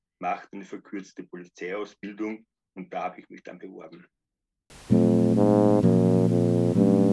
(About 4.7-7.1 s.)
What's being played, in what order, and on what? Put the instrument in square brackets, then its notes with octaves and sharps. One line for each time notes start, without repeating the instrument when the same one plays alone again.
[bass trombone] F2 [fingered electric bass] A#2 F#3 A3 C4
[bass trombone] G#2
[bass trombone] F#2 [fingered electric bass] A#2 F3 A#3
[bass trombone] F2
[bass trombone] G2 [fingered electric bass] A#2 F#3 A3 C#4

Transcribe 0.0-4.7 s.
machten eine verkürzte Polizeiausbildung und da habe ich mich dann beworben.